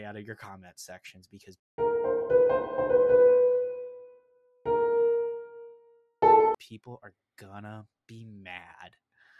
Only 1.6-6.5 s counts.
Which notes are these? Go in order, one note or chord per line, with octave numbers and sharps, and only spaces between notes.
A#4
C5
B4
C5
C5
B4
B4
A#4
A4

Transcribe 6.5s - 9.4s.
people are gonna be mad.